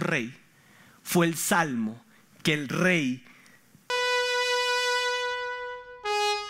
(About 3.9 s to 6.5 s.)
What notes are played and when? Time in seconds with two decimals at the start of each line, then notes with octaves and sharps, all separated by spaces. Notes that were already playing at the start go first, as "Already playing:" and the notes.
Already playing: B4
6.05 G#4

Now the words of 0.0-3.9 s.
rey fue el salmo que el rey